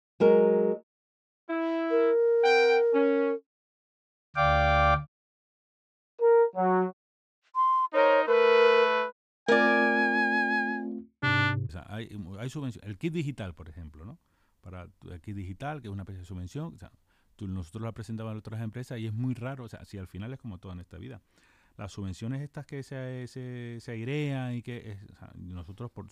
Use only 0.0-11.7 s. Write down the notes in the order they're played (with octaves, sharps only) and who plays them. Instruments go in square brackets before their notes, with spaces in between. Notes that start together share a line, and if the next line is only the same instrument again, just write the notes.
[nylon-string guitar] F#3 G#3 A#4
[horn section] E4
[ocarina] A#4
[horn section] C4 F#5 G5
C#4
[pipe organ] D2 D5 F5 G5 D6
[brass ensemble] A#4
F#3
[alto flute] C6
[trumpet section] D#4 A#4 C5 [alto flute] C#5
[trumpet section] A3 B4 [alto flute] A#4
[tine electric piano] A3 C4 F4 [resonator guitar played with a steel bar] A#4 D5 [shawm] G#5
[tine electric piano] G#2 C3 [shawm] D4